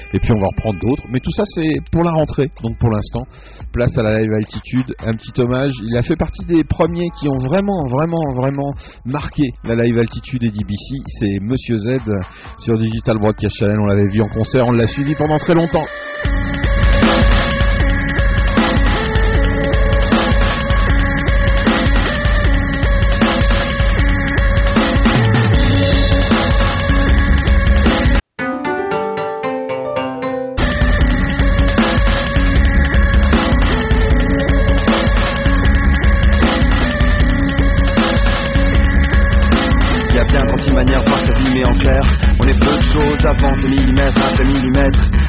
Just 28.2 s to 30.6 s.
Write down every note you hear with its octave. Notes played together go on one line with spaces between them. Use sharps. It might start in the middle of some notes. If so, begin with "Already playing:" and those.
B3 C4
D4
D4 F#4
G4
G3 A4
G3
C4
C3
D5
C3 C5
B4
C4
B4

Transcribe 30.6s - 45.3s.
Choses avant ce millimètre après millimètre